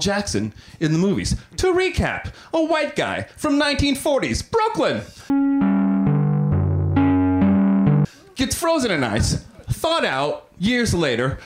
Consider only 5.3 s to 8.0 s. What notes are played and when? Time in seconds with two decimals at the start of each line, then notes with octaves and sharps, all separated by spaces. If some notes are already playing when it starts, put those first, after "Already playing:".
Already playing: C#4
5.61 G3
6.07 D3
6.52 F#2
6.96 C#4
7.41 G3
7.87 D3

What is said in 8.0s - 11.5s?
gets frozen in ice, thawed out years later.